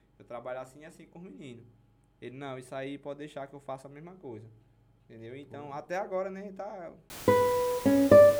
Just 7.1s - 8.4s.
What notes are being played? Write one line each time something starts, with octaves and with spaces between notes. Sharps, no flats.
B4
C#4
D5